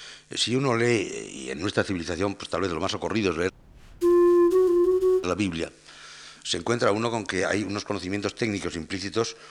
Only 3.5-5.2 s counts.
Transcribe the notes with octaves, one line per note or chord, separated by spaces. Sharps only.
F4
F#4
F4
F#4
F#4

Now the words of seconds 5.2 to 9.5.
la Biblia, se encuentra uno con que hay unos conocimientos técnicos implícitos